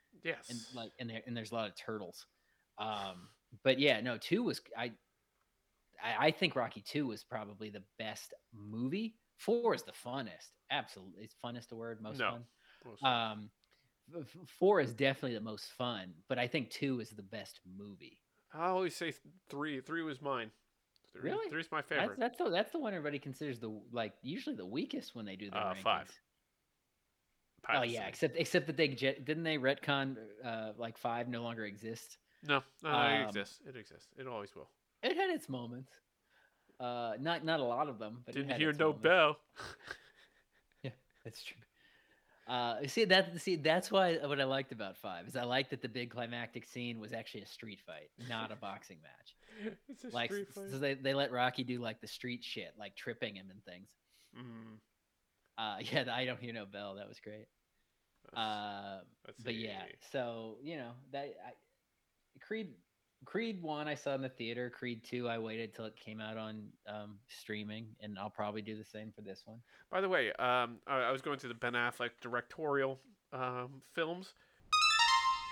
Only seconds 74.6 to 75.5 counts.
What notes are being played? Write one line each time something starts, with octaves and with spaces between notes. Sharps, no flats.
D#6
E6
A6
A#5
C6